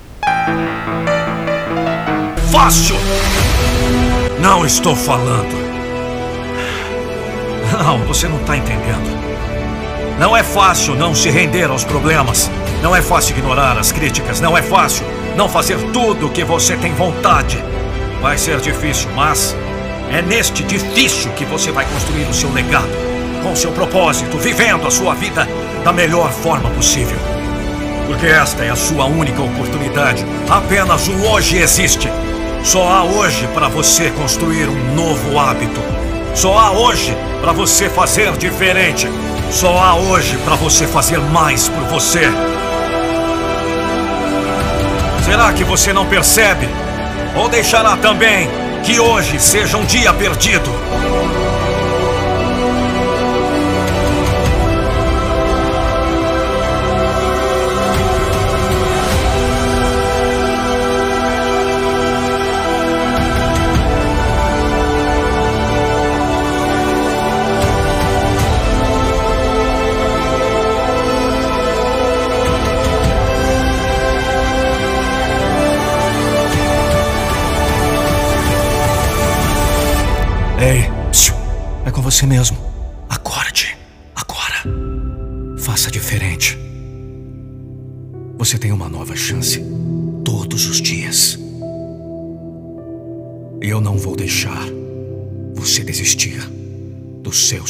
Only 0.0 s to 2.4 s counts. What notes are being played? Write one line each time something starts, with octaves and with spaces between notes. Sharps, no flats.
G#5
A1 G5
A2 E3
A1
A2 E3
A1 D5
A2 E3
A1 D5
A2 E3
F5
A1 E5
G#2 D#3 F#5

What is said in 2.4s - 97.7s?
fácil! Não estou falando. Não, você não está entendendo. Não é fácil não se render aos problemas. Não é fácil ignorar as críticas, não é fácil não fazer tudo o que você tem vontade. Vai ser difícil, mas é neste difícil que você vai construir o seu legado, com seu propósito, vivendo a sua vida da melhor forma possível. Porque esta é a sua única oportunidade. Apenas o hoje existe. Só há hoje para você construir um novo hábito. Só há hoje para você fazer diferente. Só há hoje para você fazer mais por você. Será que você não percebe? Ou deixará também que hoje seja um dia perdido? Você mesmo. Acorde, agora. Faça diferente. Você tem uma nova chance todos os dias. Eu não vou deixar você desistir dos seus